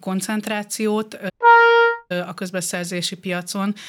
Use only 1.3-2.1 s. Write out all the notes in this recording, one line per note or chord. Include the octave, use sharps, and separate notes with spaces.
A#4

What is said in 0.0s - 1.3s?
koncentrációt